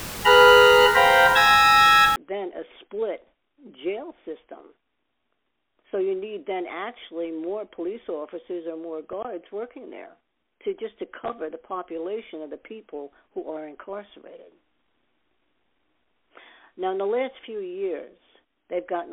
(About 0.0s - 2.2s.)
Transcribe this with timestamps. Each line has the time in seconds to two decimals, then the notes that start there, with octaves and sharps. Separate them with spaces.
0.25 G#4 B4 A#5 B5 F6 F#6
0.95 C5 F5 G5 A#5 B5
1.35 G#5 E6 G#6 A#6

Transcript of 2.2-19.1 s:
then a split jail system. So you need then actually more police officers or more guards working there to just to cover the population of the people who are incarcerated. Now in the last few years, they've gotten